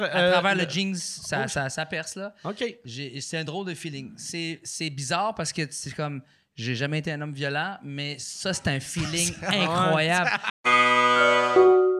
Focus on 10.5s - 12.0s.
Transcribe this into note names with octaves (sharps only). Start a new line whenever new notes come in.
B2 B3 D#6 C7 D#7
D5 D#6 F6
F#4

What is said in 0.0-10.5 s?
À euh, travers le, jeans, ça, Oh. ça, ça perce, là. OK. C'est un drôle de feeling. C'est c'est bizarre parce que c'est comme. J'ai jamais été un homme violent, mais ça, c'est un feeling incroyable.